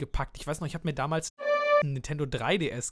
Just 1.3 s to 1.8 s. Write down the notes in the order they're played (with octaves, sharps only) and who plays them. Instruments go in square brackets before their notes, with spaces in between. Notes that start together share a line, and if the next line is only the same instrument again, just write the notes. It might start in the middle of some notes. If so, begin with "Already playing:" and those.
[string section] D5